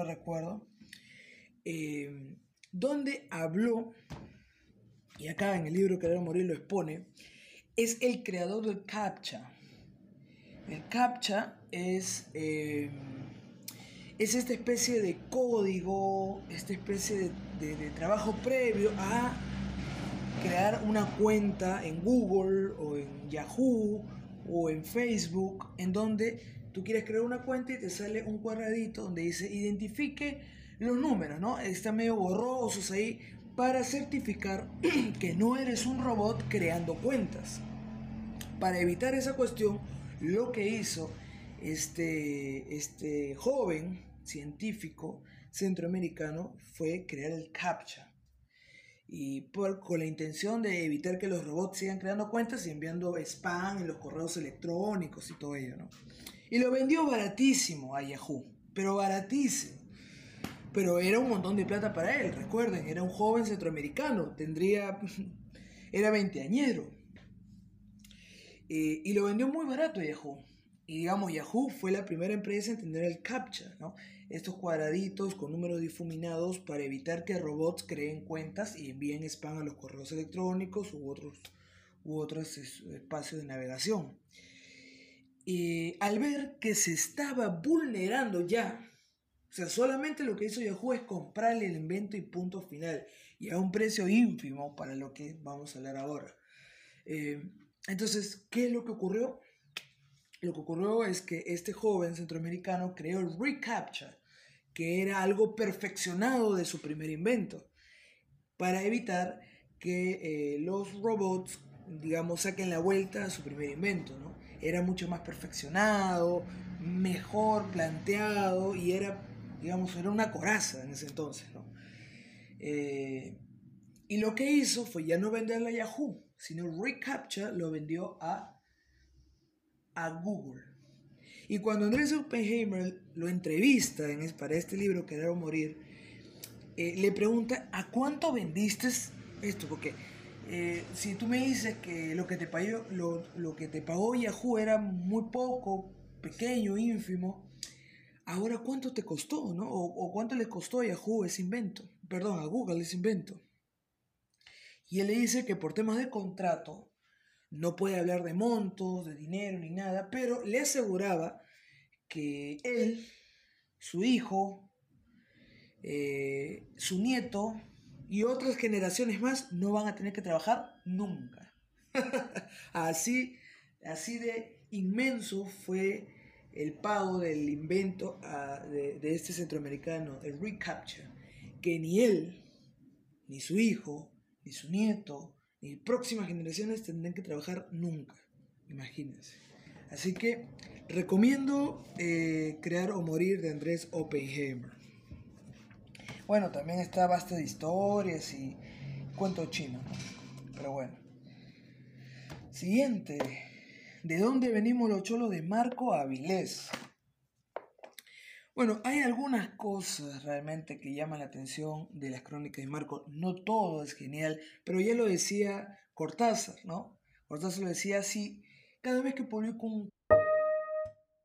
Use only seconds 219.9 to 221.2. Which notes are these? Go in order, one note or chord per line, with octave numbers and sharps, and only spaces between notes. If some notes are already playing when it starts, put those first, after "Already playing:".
D#5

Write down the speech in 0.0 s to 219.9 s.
recuerdo, eh, donde habló, y acá en el libro que Morir lo expone, es el creador del CAPTCHA. El CAPTCHA es, eh, es esta especie de código, esta especie de, trabajo previo a crear una cuenta en Google o en Yahoo o en Facebook en donde tú quieres crear una cuenta y te sale un cuadradito donde dice identifique los números, ¿no? Están medio borrosos ahí para certificar que no eres un robot creando cuentas. Para evitar esa cuestión, lo que hizo este, este joven científico centroamericano fue crear el CAPTCHA. Y por, con la intención de evitar que los robots sigan creando cuentas y enviando spam en los correos electrónicos y todo ello, ¿no? Y lo vendió baratísimo a Yahoo, pero baratísimo pero era un montón de plata para él, recuerden, era un joven centroamericano, tendría, era veinteañero. Eh, y lo vendió muy barato Yahoo. Y digamos, Yahoo fue la primera empresa en tener el CAPTCHA. Estos cuadraditos con números difuminados para evitar que robots creen cuentas y envíen spam a los correos electrónicos u otros, u otros espacios de navegación. Y al ver que se estaba vulnerando ya o sea, solamente lo que hizo Yahoo es comprarle el invento y punto final. Y a un precio ínfimo para lo que vamos a hablar ahora. Eh, entonces, ¿qué es lo que ocurrió? Lo que ocurrió es que este joven centroamericano creó el reCAPTCHA, que era algo perfeccionado de su primer invento, para evitar que eh, los robots, digamos, saquen la vuelta a su primer invento, ¿no? Era mucho más perfeccionado, mejor planteado y era digamos, era una coraza en ese entonces, ¿no? Eh, y lo que hizo fue ya no venderla a Yahoo, sino reCAPTCHA lo vendió a, a Google. Y cuando Andrés Oppenheimer lo entrevista en, para este libro, Querer o Morir, eh, le pregunta, ¿a cuánto vendiste esto? Porque eh, si tú me dices que lo que te pagó, lo, que te pagó Yahoo era muy poco, pequeño, ínfimo, ahora cuánto te costó, ¿no? O, cuánto le costó a Yahoo ese invento, perdón, a Google ese invento. Y él le dice que por temas de contrato no puede hablar de montos, de dinero ni nada, pero le aseguraba que él, su hijo, eh, su nieto y otras generaciones más no van a tener que trabajar nunca. así, así de inmenso fue el pago del invento ah, de, de, este centroamericano, el recapture, que ni él, ni su hijo, ni su nieto, ni próximas generaciones tendrán que trabajar nunca. Imagínense. Así que recomiendo eh, Crear o Morir de Andrés Oppenheimer. Bueno, también está basta de historias y cuento chino, pero bueno. Siguiente. ¿De dónde venimos los cholos de Marco Avilés? Bueno, hay algunas cosas realmente que llaman la atención de las crónicas de Marco. No todo es genial, pero ya lo decía Cortázar, ¿no? Cortázar lo decía así, cada vez que publico un